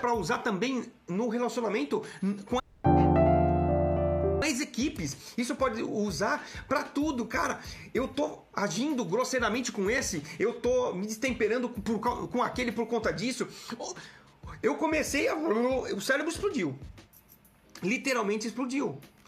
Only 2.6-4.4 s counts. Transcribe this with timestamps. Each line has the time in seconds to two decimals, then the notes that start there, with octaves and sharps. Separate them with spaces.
2.84 E2 D3 F3 G5
3.16 E5
3.26 F5
3.68 D5
3.96 D5
4.23 G4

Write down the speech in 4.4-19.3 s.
as equipes. Isso pode usar para tudo, cara. Eu tô agindo grosseiramente com esse, eu tô me destemperando por, com aquele por conta disso. Eu comecei a. O cérebro explodiu. Literalmente explodiu.